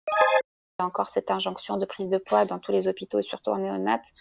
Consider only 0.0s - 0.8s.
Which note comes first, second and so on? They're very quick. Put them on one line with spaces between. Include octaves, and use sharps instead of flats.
D#5 G#5 A5 C5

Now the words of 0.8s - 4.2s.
a encore cette injonction de prise de poids dans tous les hôpitaux et surtout en néonat.